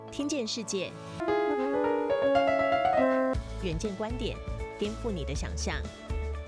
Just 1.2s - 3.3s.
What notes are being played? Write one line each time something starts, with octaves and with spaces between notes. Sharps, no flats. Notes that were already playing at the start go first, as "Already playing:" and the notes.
Already playing: E4 F4
G#4
D4
C4
C#4
D4 B4
A#4
C#5
C#4 C#5
F5
E5
E5
F5
F#5
D#5
C4 E5